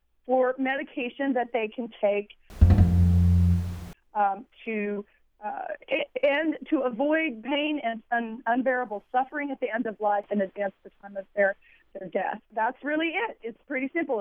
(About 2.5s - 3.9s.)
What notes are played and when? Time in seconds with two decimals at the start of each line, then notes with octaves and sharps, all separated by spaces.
2.61 F2
2.70 G2
2.78 F2